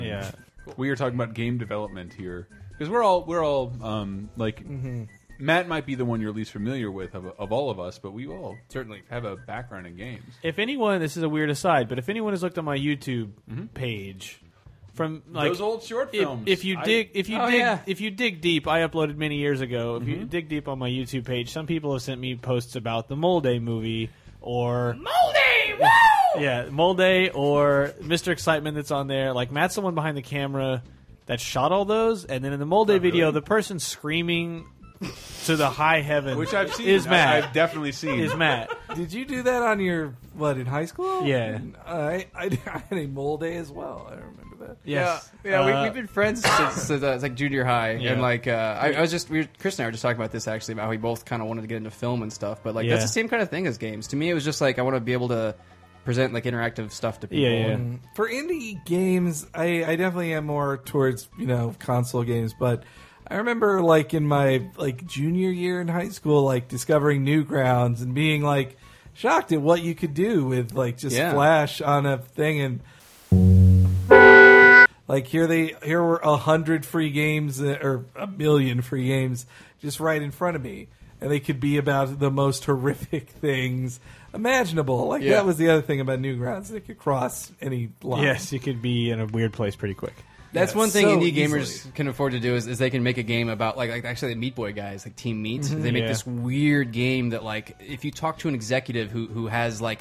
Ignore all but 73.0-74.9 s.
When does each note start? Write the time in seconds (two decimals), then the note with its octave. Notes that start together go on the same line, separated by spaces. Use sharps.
73.32 F#2
74.11 B3 G4 A4 C5